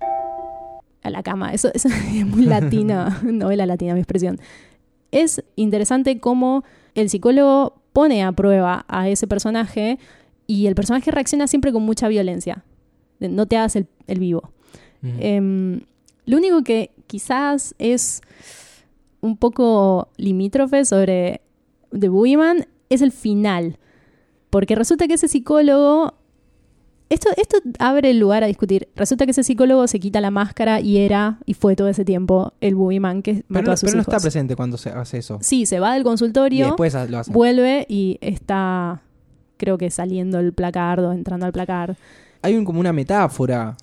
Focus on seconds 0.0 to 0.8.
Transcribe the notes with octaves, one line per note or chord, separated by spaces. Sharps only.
F4 E5 G5
F4
F4
F4